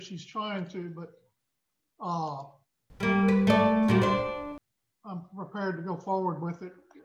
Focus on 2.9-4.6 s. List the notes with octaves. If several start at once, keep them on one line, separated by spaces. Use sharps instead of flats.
G3 A#3
B4
A3 D5
A#2 G3 F#4
D4 C5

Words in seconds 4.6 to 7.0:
I'm prepared to go forward with it.